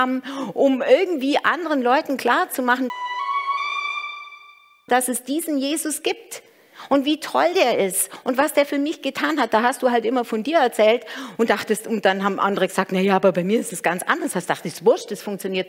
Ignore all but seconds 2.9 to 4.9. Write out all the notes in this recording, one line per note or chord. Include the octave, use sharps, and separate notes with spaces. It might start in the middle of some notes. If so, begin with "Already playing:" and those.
Already playing: B5
C#6
D6